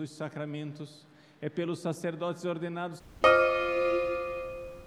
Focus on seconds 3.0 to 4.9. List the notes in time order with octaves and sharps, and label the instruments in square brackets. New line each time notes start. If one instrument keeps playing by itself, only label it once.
[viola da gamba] F4 [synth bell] C5 D6 D#7 [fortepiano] D#5 F6